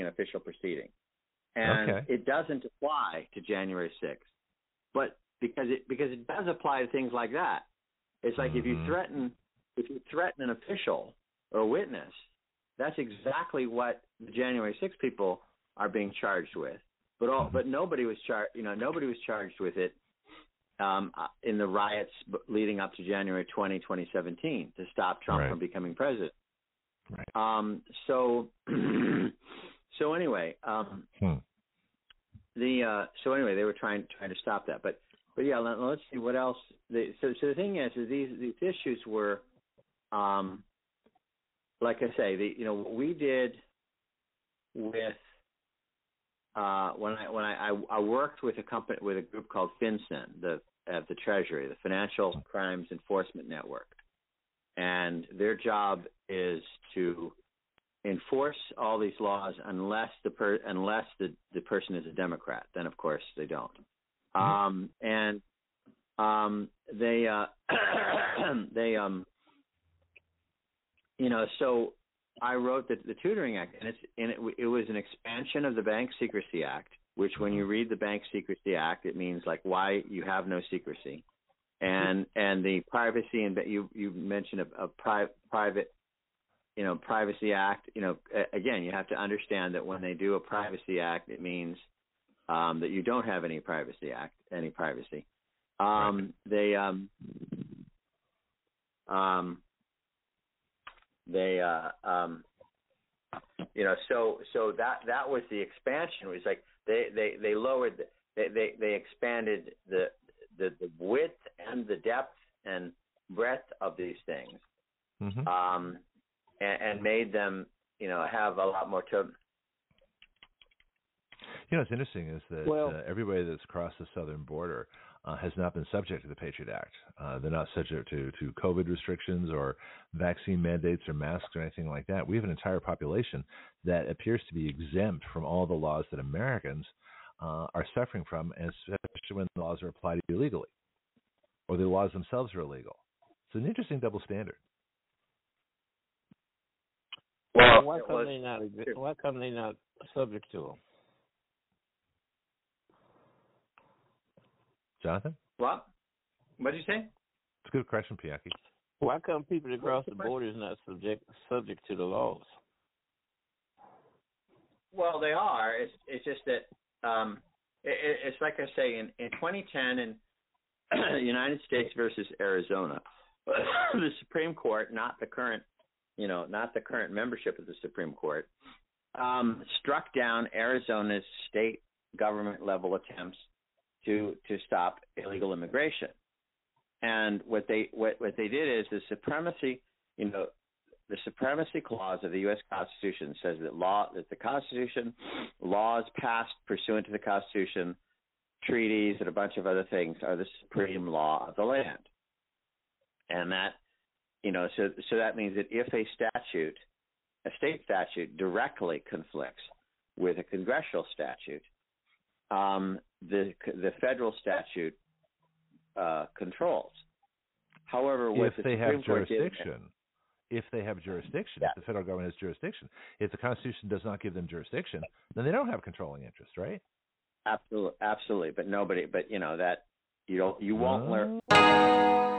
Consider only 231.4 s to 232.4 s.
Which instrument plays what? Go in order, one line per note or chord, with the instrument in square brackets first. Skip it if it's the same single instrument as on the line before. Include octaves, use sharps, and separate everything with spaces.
[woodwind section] E2 D#4 [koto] G#3 G#4 [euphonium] B3